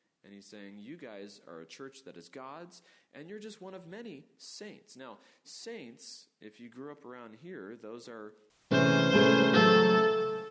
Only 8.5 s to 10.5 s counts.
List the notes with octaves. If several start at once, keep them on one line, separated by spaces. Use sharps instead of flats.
C3 E3 A3 C#4 G#4 C5
C3 E3 A3 C#4 G#4
C#3 F#3 A3 A4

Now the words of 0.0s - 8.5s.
And he's saying, You guys are a church that is God's, and you're just one of many saints. Now, saints, if you grew up around here, those are